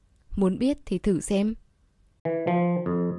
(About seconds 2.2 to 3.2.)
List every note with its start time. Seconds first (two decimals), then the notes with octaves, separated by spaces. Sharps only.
2.25 E3
2.47 F3
2.86 F2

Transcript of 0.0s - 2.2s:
Muốn biết thì thử xem.